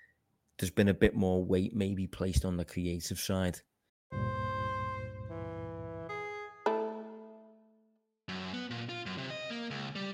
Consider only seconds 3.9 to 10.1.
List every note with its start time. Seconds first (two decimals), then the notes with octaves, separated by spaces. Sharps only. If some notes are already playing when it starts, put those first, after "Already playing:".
4.12 C#2 G2 A#2 C5
5.29 E3
6.09 G#4
6.66 A3 E4
8.29 F#2
8.53 B3
8.70 A#2
8.89 F4
9.06 F#2
9.18 C3
9.30 D#5
9.50 A#3
9.70 C#2
9.95 G3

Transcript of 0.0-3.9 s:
there's been a bit more weight maybe placed on the creative side